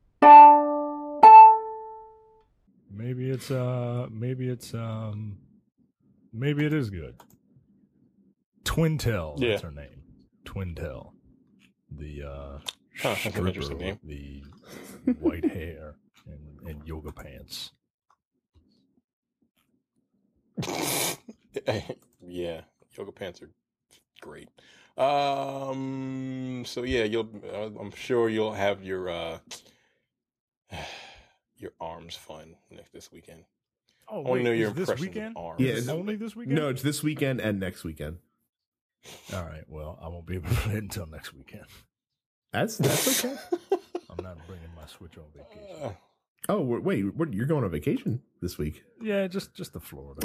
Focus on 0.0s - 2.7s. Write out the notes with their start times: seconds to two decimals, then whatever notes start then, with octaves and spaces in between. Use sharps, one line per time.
0.22 D4 D5 F#5 A5
1.23 A4 A5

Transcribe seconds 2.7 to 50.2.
Maybe it's uh maybe it's um maybe it is good. Twintelle, Yeah. that's her name. Twintelle. the uh, Huh, that's an stripper interesting name. with the white hair and, and yoga pants. yeah, yoga pants are great. Um, so yeah, you'll. Uh, I'm sure you'll have your uh, your arms fun next this weekend. Oh, I want to know your is this weekend? arms. Yeah, Is it's- only this weekend? No, it's this weekend and next weekend. All right. Well, I won't be able to play it until next weekend. That's that's okay. I'm not bringing my Switch on vacation. Uh, oh wait, what, you're going on vacation this week? Yeah, just just to Florida.